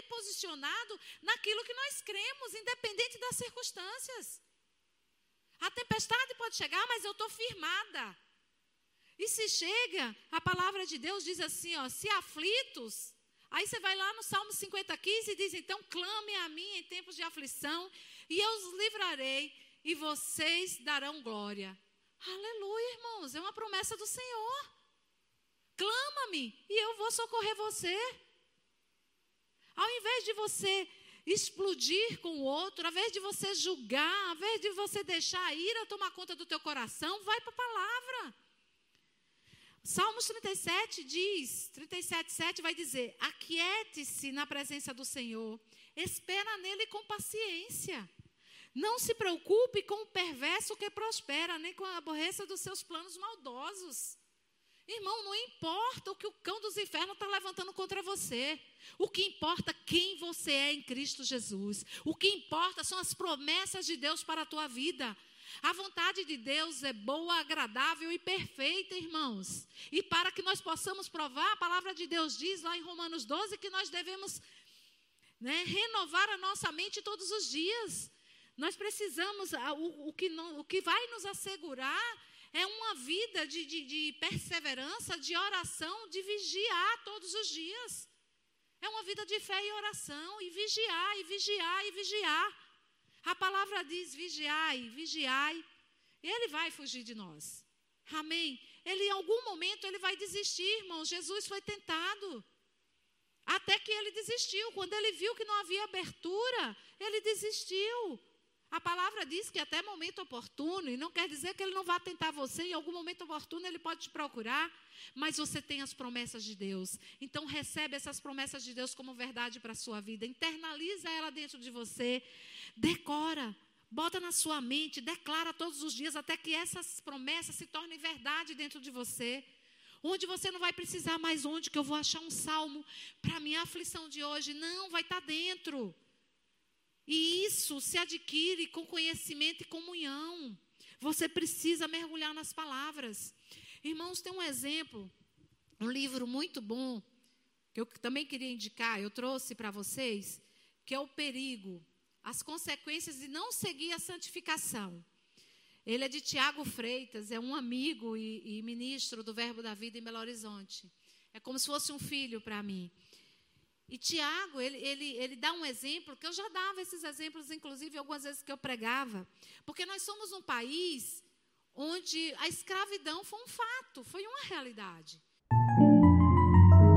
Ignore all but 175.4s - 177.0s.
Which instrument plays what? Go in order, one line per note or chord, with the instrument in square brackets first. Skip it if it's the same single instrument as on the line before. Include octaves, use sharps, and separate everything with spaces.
[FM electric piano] A#2 A5
G#5
F3 A3 D4
F2 B5
C6
C3 F3
B5
F#2 A#5
E5
D#3 G#3